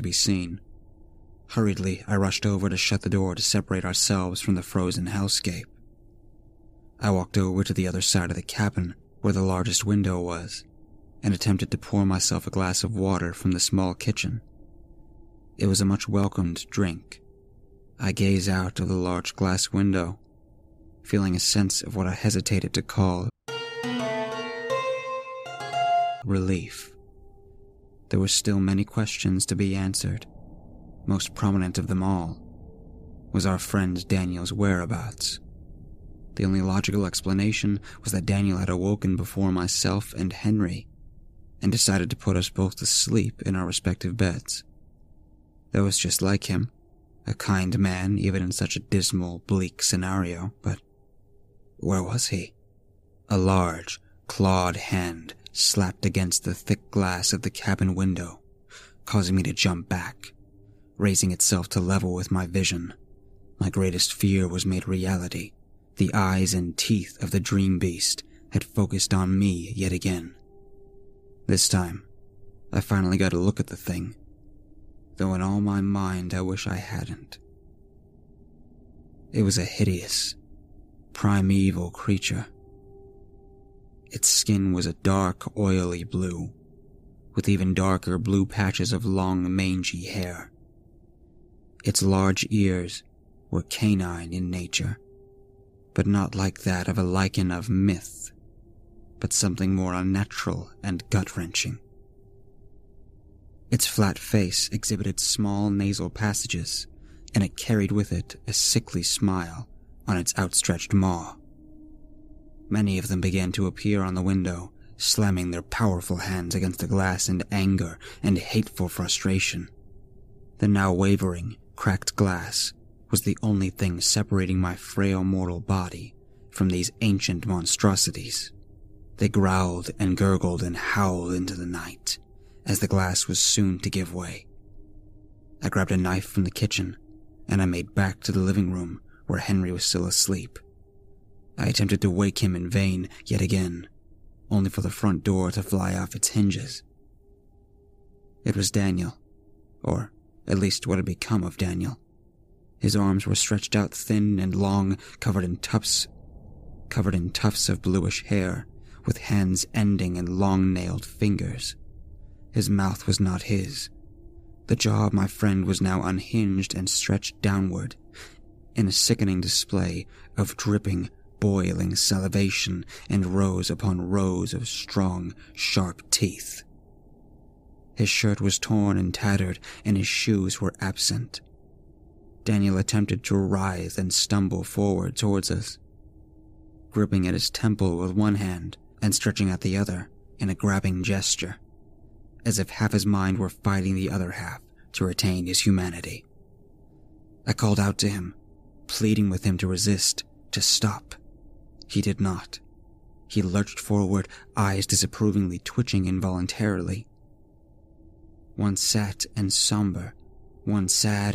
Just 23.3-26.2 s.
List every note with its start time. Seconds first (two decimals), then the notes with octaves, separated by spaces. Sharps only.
23.48 A#4
23.83 B3
23.99 A3
24.32 A#4
24.70 C5
25.46 F5
25.60 G#4
25.73 F5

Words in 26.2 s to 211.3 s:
relief. There were still many questions to be answered. Most prominent of them all was our friend Daniel's whereabouts. The only logical explanation was that Daniel had awoken before myself and Henry and decided to put us both to sleep in our respective beds. That was just like him, a kind man even in such a dismal, bleak scenario, but where was he? A large, clawed hand slapped against the thick glass of the cabin window, causing me to jump back, raising itself to level with my vision. My greatest fear was made reality. The eyes and teeth of the dream beast had focused on me yet again. This time, I finally got a look at the thing, though in all my mind I wish I hadn't. It was a hideous, primeval creature. Its skin was a dark, oily blue, with even darker blue patches of long, mangy hair. Its large ears were canine in nature, but not like that of a lycan of myth, but something more unnatural and gut wrenching. Its flat face exhibited small nasal passages, and it carried with it a sickly smile on its outstretched maw. Many of them began to appear on the window, slamming their powerful hands against the glass in anger and hateful frustration. The now wavering, cracked glass was the only thing separating my frail mortal body from these ancient monstrosities. They growled and gurgled and howled into the night as the glass was soon to give way. I grabbed a knife from the kitchen and I made back to the living room where Henry was still asleep. I attempted to wake him in vain yet again, only for the front door to fly off its hinges. It was Daniel, or at least what had become of Daniel. His arms were stretched out thin and long, covered in tufts, covered in tufts of bluish hair, with hands ending in long-nailed fingers. His mouth was not his. The jaw of my friend was now unhinged and stretched downward, in a sickening display of dripping, boiling salivation and rows upon rows of strong, sharp teeth. His shirt was torn and tattered, and his shoes were absent. Daniel attempted to writhe and stumble forward towards us, gripping at his temple with one hand and stretching out the other in a grabbing gesture, as if half his mind were fighting the other half to retain his humanity. I called out to him, pleading with him to resist, to stop. He did not. He lurched forward, eyes disapprovingly twitching involuntarily. One sat and somber, one sad